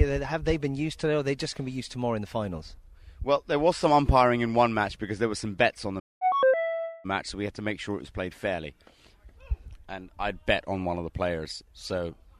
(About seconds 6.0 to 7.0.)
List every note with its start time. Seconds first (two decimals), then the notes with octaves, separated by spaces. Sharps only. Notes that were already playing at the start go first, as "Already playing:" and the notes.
6.21 F#5
6.32 C#6
6.43 C5
6.54 E5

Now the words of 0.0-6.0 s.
Have they been used today, or are they just going to be used tomorrow in the finals? Well, there was some umpiring in one match because there were some bets on the